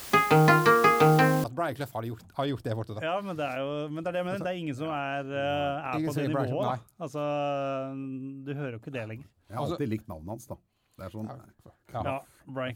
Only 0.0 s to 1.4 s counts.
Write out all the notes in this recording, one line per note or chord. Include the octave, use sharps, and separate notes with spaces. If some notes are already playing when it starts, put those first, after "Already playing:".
G#4
D#3
F4
A#3
G#4
D#3
C4